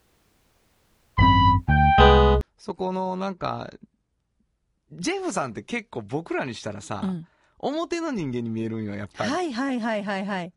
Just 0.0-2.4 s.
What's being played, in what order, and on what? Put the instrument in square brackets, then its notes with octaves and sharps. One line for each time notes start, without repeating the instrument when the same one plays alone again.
[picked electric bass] G#1 F#2 C4 [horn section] B5
[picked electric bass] D2 [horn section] G5
[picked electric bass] C2 [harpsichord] G#3 B3